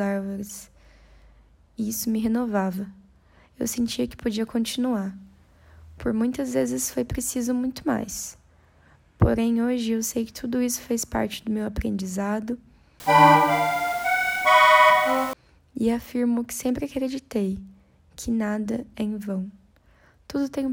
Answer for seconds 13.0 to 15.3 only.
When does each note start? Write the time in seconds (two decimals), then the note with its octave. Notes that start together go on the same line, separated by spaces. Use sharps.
13.07 D#3 D4 G5 B5
13.48 F5
14.04 F#5
14.45 D#5 F#5 B5 C#6
15.05 C4